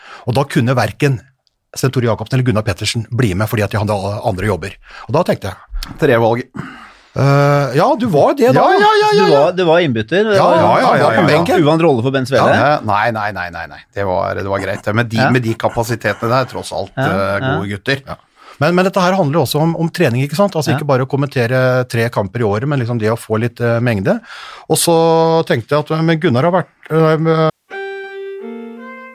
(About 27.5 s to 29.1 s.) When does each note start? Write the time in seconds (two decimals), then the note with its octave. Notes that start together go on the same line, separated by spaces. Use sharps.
27.70 G4 G5
28.10 G4
28.39 A#3 A4
28.80 C5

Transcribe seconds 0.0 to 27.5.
Og da kunne verken Sven Tore Jacobsen eller Gunnar Pettersen bli med fordi at de hadde andre jobber. Og da tenkte jeg Tre valg. Eh, ja, du var det da. Ja, ja, ja, Du var, det var innbytter. Det Ja, var, ja, ja, ja, ja. Uvant rolle for Bent Svele. Eh, Nei, nei, nei, nei, nei. Det, var, det var greit. Med de, Ja. med de kapasitetene der, tross alt Ja, gutter. ja. Men, men dette her handler også om, om trening, ikke sant? Altså Ja. Ikke bare å kommentere tre kamper i året, men liksom det å få litt uh, mengde. Og så tenkte jeg at eh, men Gunnar har vært uh,